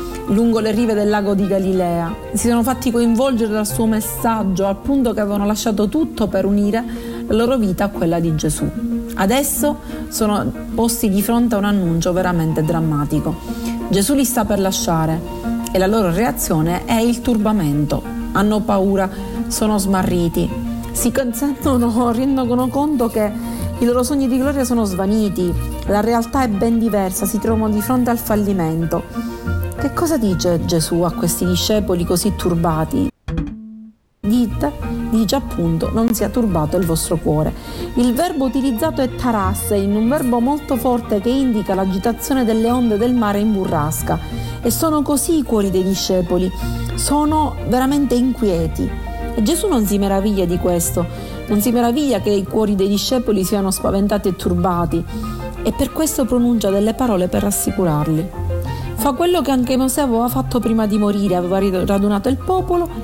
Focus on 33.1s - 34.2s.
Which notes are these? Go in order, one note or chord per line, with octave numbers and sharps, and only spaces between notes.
E3
D4
A3